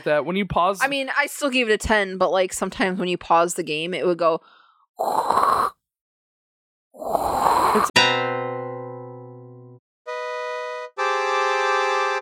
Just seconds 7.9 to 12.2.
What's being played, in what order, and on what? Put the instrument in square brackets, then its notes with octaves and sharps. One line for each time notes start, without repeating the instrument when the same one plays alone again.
[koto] B2 C4 B4 C5 G5 A#5
[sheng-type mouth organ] B4 D#5
G4 G#4 C5 A5 D6 E6